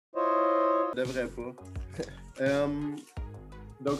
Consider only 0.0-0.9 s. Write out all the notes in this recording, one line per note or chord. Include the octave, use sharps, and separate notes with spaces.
E4 F4 C5 C#5 D#5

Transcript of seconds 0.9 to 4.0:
devrait pas. Euh, donc